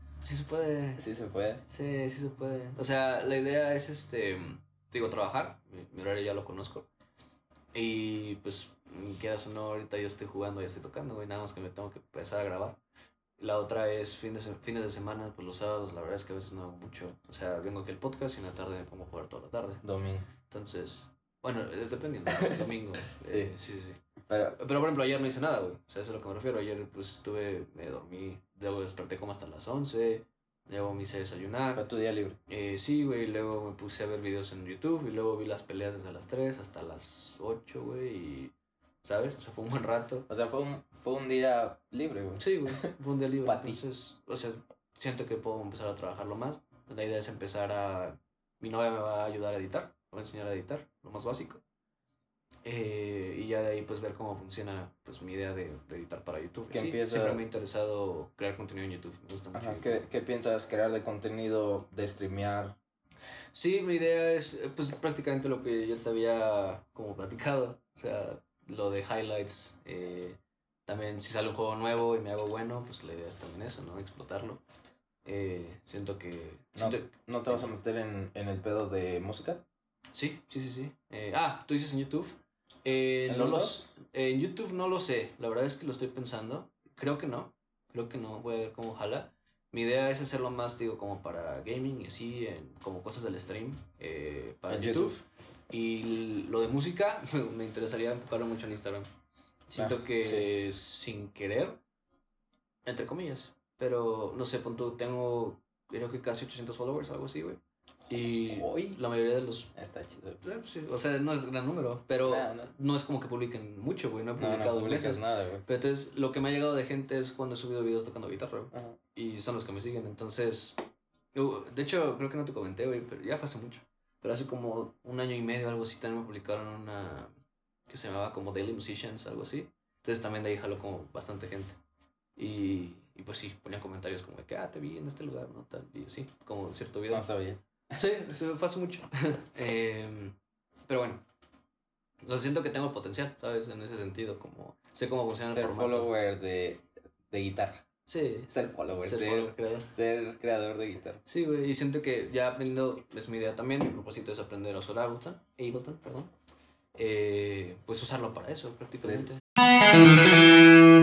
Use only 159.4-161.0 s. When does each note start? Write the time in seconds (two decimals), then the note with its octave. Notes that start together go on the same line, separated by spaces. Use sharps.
159.58 B3
159.81 G#3
159.93 E3
160.05 D#3
160.17 E3
160.25 F#3
160.33 E3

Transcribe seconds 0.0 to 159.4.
Sí se puede. Sí se puede. Sí, sí se puede. O sea, la idea es, este, te digo, trabajar. Mi, mi horario ya lo conozco. Y pues, quieras o no, ahorita yo estoy jugando, ya estoy tocando, güey. Nada más que me tengo que empezar a grabar. La otra es fin de fines de semana, pues los sábados, la verdad es que a veces no hago mucho. O sea, vengo aquí al podcast y en la tarde me pongo a jugar toda la tarde. Domingo. Entonces, bueno, eh, dependiendo, domingo. eh, sí, sí, sí. Pero, Pero por ejemplo, ayer no hice nada, güey. O sea, eso es a lo que me refiero. Ayer pues estuve, me dormí, luego desperté como hasta las 11. Luego me hice desayunar. fue tu día libre. Eh, sí, güey, luego me puse a ver videos en YouTube y luego vi las peleas desde las 3 hasta las 8, güey, y... ¿Sabes? O sea, fue un buen rato. O sea, fue un, fue un día libre, güey. Sí, güey, fue un día libre. Entonces, o sea, siento que puedo empezar a trabajarlo más. La idea es empezar a... Mi novia me va a ayudar a editar, me va a enseñar a editar, lo más básico. Eh, y ya de ahí pues ver cómo funciona pues mi idea de, de editar para YouTube. Sí, empieza- Siempre me ha interesado crear contenido en YouTube, me gusta mucho. Ajá, YouTube. ¿qué, ¿Qué piensas crear de contenido, de streamear? Sí, mi idea es pues prácticamente lo que yo te había como platicado, o sea, lo de highlights, eh, también si sale un juego nuevo y me hago bueno, pues la idea es también eso, ¿no? Explotarlo. Eh, siento que... No, siento- ¿No te vas a meter en, en el pedo de música? Sí, sí, sí, sí. Ah, tú dices en YouTube. Eh, ¿En no los en YouTube no lo sé, la verdad es que lo estoy pensando. Creo que no, creo que no, voy a ver cómo jala. Mi idea es hacerlo más, digo, como para gaming y así, en- como cosas del stream, eh, para En YouTube. YouTube. Y lo de música, me interesaría enfocarlo mucho en Instagram. Siento Ah, que sin querer, entre comillas, pero no sé, pon tú, tengo creo que casi 800 followers, algo así, güey. Y Uy. la mayoría de los Está chido. eh, pues sí, o sea, no es gran número, pero No, no. no es como que publiquen mucho, güey. No he No, publicado no veces. nada, güey. Pero entonces, lo que me ha llegado de gente es cuando he subido videos tocando guitarra, güey. Ajá. Y son los que me siguen. Entonces, uh, de hecho, creo que no te comenté, güey, pero ya fue hace mucho. Pero hace como un año y medio, algo así, también me publicaron una que se llamaba como Daily Musicians, algo así. Entonces, también de ahí jaló como bastante gente. Y, y pues sí, ponían comentarios como de que, ah, te vi en este lugar, ¿no? Tal, y así, como cierto video. No sabía. Sí, fue hace mucho. Em, pero bueno. O sea, siento que tengo potencial, ¿sabes? En ese sentido, como sé cómo funciona el Ser formato. follower de, de guitarra. Sí, Ser follower, ser ser, follower, creador. ser creador de guitarra. Sí, güey, y siento que ya aprendiendo, es mi idea también, mi propósito es aprender a usar Ableton, Ableton, perdón. Eh, pues usarlo para eso, Te, prácticamente.